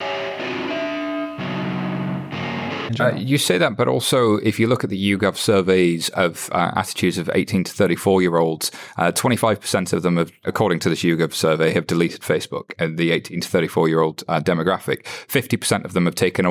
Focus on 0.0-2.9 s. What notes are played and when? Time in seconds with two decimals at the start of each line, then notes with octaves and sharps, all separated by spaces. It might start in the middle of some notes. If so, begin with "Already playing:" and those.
0.01 G4 C#5 D#5 E5 F#5 G#5
0.39 C4 D4 D#4 F4 F#4 B4
0.67 D4 E5
1.38 C#3 F#3 B3 D#4
2.32 G2 C#3 F3 F#3 A#3 C#4
2.70 C#4 F4 G#4 A4 B4 C5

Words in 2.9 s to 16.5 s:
Uh, you say that, but also if you look at the YouGov surveys of uh, attitudes of 18 to 34 year olds, 25% uh, of them, have, according to this YouGov survey, have deleted Facebook. And the 18 to 34 year old uh, demographic, 50% of them have taken a